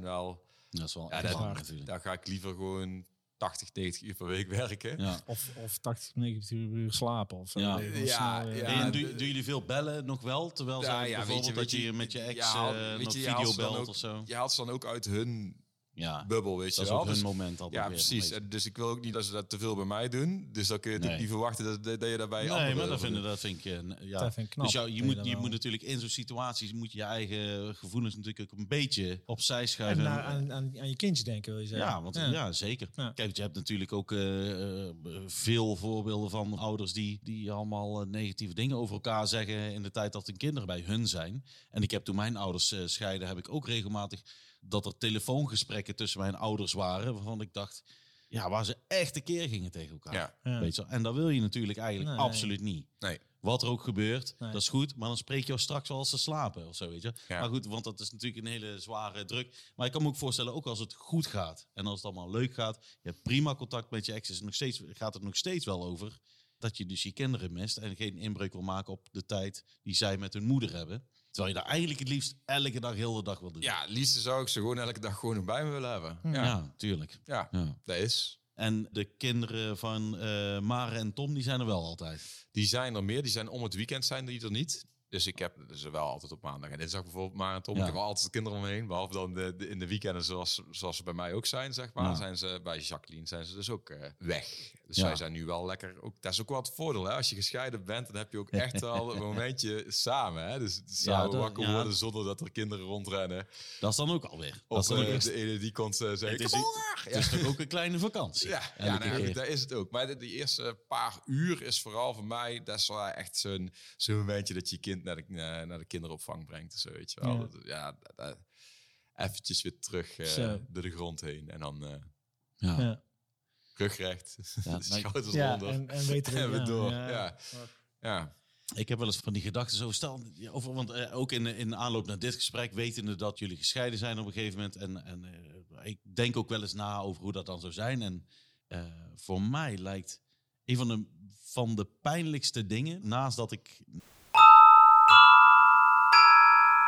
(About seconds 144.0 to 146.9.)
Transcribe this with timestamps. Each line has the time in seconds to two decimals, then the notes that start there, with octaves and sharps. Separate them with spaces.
144.35 A5 A#5 D#6 E6
145.08 B5 D6 F6 E7
146.12 A#5 E6 G#6 D7 D#7